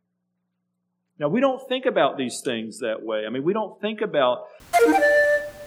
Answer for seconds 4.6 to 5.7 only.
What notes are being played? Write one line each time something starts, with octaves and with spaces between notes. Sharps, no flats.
F5
A#4
D#4
G5
D5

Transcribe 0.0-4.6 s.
Now, we don't think about these things that way. I mean, we don't think about